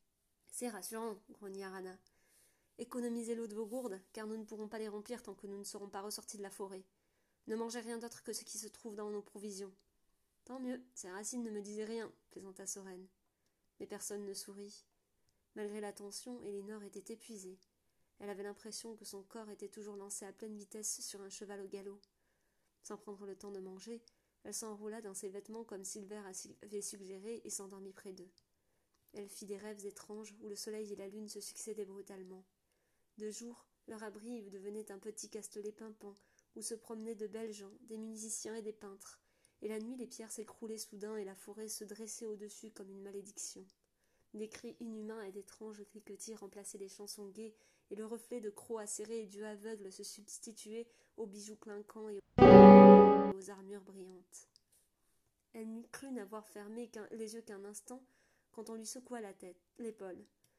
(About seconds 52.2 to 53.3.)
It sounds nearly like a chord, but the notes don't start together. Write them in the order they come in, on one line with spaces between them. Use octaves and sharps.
B3 G4 C#4 G#4 G3